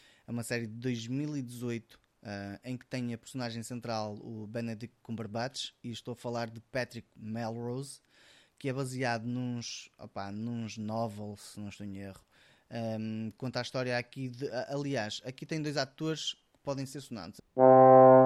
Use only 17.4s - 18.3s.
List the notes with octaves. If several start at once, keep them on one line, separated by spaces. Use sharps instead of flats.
C3